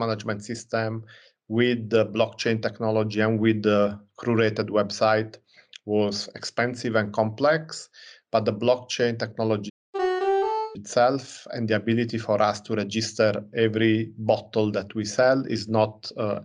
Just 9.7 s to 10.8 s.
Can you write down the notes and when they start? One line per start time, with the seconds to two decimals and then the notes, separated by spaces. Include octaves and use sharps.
9.95 G4
9.99 F#4
10.21 G4
10.43 A4